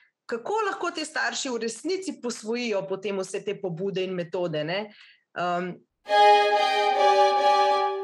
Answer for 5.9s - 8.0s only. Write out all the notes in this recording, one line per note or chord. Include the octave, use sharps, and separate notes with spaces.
G#4 D#5 G#5
G#4 D#5 G5
G4 D5 G#5
G4 D5 G#5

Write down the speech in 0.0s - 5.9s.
Kako lahko ti starši v resnici posvojijo potem vse te pobude in metode? Um,